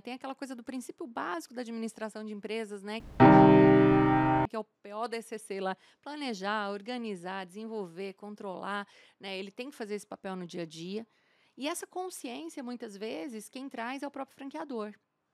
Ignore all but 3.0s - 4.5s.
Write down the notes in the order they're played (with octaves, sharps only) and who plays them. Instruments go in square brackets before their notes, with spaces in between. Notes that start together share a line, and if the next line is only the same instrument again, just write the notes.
[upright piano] C3 D#3 G3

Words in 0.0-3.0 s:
Tem aquela coisa do princípio básico da administração de empresas, né?